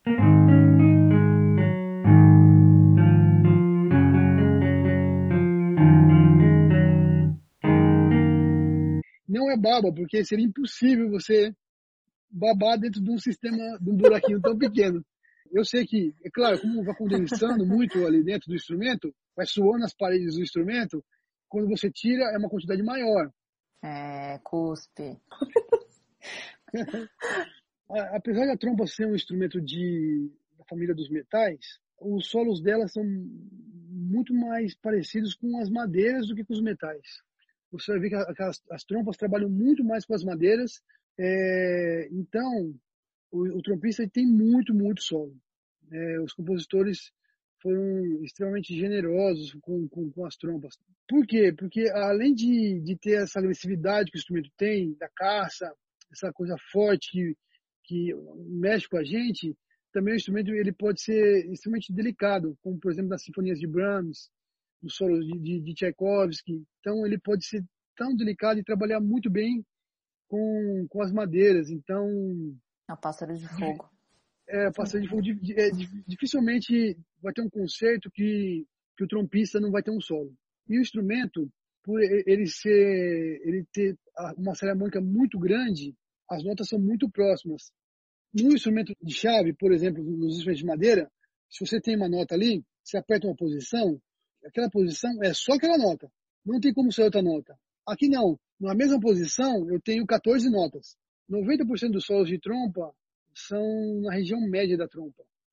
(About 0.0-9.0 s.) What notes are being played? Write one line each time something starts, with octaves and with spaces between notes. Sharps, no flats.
A#3
G#2 D#3 C4
C#4
D#4
G#3
F#3
G#2 D#3
F3
F3
F#2 C#3 F#3
F#3
G#3
F#3
F#3
F3
F#2 D#3 F3
F3
G#3
F#3
F#2 D#3 G#3
A#3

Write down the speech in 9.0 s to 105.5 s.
Não é baba, porque seria impossível você babar dentro de um sistema, de um buraquinho tão pequeno. Eu sei que, é claro, como vai condensando muito ali dentro do instrumento, vai suando as paredes do instrumento, quando você tira é uma quantidade maior. É, cuspe. Apesar da trompa ser um instrumento de, da família dos metais, os solos dela são muito mais parecidos com as madeiras do que com os metais. Você vai ver que as, as trompas trabalham muito mais com as madeiras, é, então o, o trompista tem muito, muito solo. É, os compositores foram extremamente generosos com, com, com, as trompas. Por quê? Porque além de, de ter essa agressividade que o instrumento tem, da caça, essa coisa forte que, que mexe com a gente, também o instrumento ele pode ser extremamente delicado, como por exemplo nas sinfonias de Brahms, nos solos de, de, de Tchaikovsky. Então ele pode ser tão delicado e trabalhar muito bem com, com as madeiras. Então. A pássaro de fogo. É, pássaro de fogo. É, dificilmente vai ter um concerto que, que o trompista não vai ter um solo. E o instrumento, por ele ser, ele ter uma série harmônica muito grande, as notas são muito próximas. No instrumento de chave, por exemplo, nos instrumentos de madeira, se você tem uma nota ali, você aperta uma posição, aquela posição é só aquela nota. Não tem como ser outra nota. Aqui não. Na mesma posição, eu tenho 14 notas. 90% dos solos de trompa são na região média da trompa.